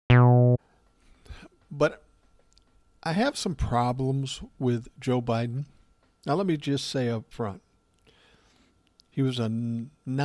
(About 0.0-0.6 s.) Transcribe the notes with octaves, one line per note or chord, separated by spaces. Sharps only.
B2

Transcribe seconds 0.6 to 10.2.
But I have some problems with Joe Biden. Now, let me just say up front he was a 9